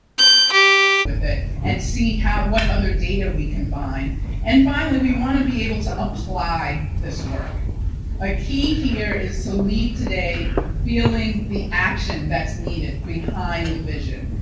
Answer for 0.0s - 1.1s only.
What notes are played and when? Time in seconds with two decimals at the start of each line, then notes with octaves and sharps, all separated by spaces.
0.18 G6
0.53 G4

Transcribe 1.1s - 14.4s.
with it and see how what other data we can find. And finally, we want to be able to apply this work. A key here is to leave today feeling the action that's needed behind the vision.